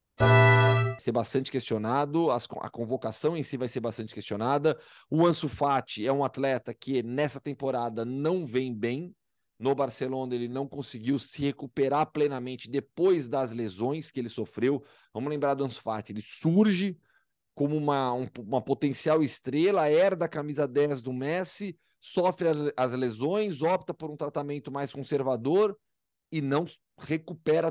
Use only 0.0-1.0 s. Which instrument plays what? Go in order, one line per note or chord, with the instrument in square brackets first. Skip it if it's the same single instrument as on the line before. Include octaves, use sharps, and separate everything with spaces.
[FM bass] A#2 [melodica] D4 B4 [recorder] G4 [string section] E5